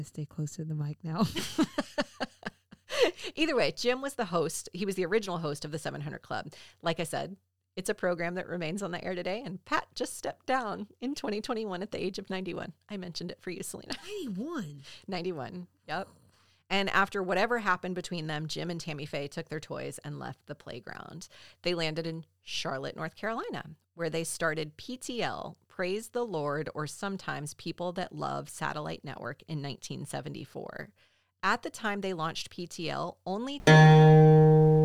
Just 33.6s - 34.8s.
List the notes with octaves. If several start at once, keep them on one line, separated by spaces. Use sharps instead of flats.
D#3